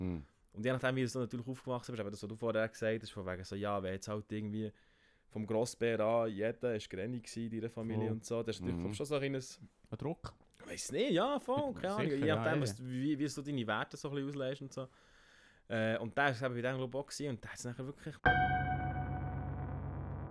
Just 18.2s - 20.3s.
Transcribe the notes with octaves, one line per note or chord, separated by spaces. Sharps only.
F#1 C2 F#5 G6